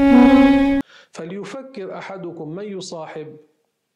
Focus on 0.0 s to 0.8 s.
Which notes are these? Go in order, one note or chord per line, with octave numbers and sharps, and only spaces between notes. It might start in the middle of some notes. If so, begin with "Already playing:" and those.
Already playing: C#4
B3
C4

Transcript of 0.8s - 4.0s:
فليفكر أحدكم من يصاحب